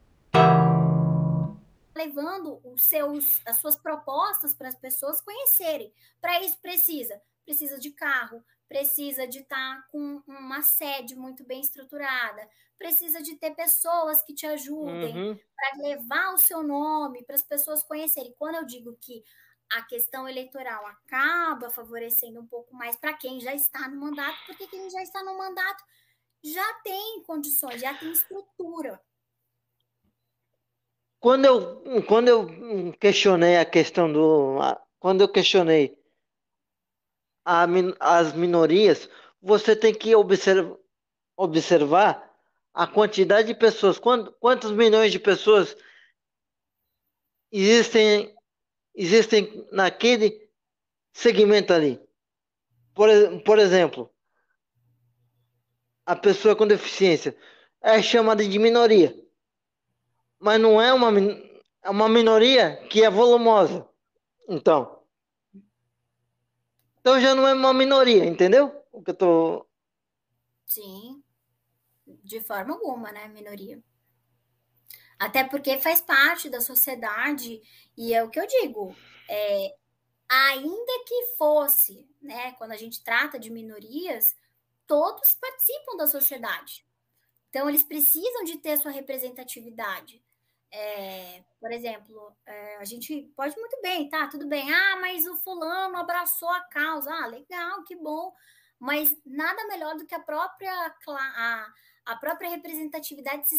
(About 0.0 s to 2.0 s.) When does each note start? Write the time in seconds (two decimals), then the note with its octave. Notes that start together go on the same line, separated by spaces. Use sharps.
0.34 C#2 E3 G4 A#4 E5 F#5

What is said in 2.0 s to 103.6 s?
levando os seus, as suas propostas para as pessoas conhecerem. Para isso precisa, precisa de carro, precisa de estar tá com uma sede muito bem estruturada, precisa de ter pessoas que te ajudem uhum. para levar o seu nome, para as pessoas conhecerem. Quando eu digo que a questão eleitoral acaba favorecendo um pouco mais para quem já está no mandato, porque quem já está no mandato já tem condições, já tem estrutura. Quando eu, quando eu questionei a questão do. Quando eu questionei a, as minorias, você tem que observar, observar a quantidade de pessoas, quantos milhões de pessoas existem, existem naquele segmento ali. Por, por exemplo, a pessoa com deficiência é chamada de minoria, mas não é uma, é uma minoria que é volumosa. Então, então já não é uma minoria, entendeu? O que eu tô. Sim. De forma alguma, né? Minoria. Até porque faz parte da sociedade, e é o que eu digo. É, ainda que fosse, né? Quando a gente trata de minorias, todos participam da sociedade. Então, eles precisam de ter sua representatividade. É, por exemplo, é, a gente pode muito bem, tá? Tudo bem. Ah, mas o fulano abraçou a causa. Ah, legal, que bom. Mas nada melhor do que a própria a, a própria representatividade se